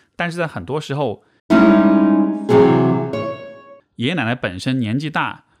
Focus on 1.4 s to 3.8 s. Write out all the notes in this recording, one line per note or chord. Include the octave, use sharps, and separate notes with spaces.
G3 G#3 C#4 D#4 E4
C3 E3 F#3 C4 G#4
C#5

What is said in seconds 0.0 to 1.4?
但是在很多时候，